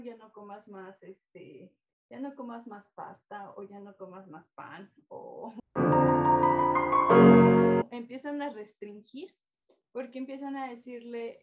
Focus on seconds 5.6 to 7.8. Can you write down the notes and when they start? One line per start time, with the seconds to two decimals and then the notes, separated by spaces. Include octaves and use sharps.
5.75 F2 D3 F3
5.92 A#5
6.08 A#5
6.25 A#5
6.43 B5
6.59 B5
6.75 C6
6.92 C#6
7.09 F#2 C#3 F#3 A#3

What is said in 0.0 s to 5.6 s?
ya no comas más, este, ya no comas más pasta o ya no comas más pan o